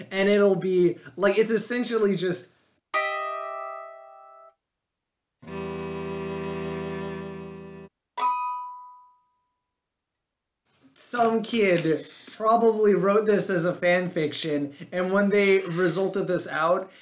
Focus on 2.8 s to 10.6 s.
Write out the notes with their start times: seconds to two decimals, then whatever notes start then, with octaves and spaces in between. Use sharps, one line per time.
2.94 G4 D#5 E5
5.45 E2 G3
8.18 B5 C#6 D#6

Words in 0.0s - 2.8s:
and it'll be like it's essentially just